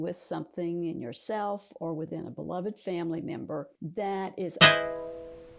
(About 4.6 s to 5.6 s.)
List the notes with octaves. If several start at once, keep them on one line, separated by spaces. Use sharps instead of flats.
E4 G#4 B4 C5 D#5 E5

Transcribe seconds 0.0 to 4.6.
with something in yourself or within a beloved family member that is